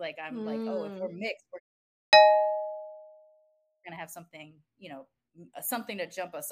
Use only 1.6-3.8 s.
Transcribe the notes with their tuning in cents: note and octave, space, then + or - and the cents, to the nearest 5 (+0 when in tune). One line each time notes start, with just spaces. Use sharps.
D#5 +0 G#5 +20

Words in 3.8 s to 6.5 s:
gonna have something, you know, something to jump us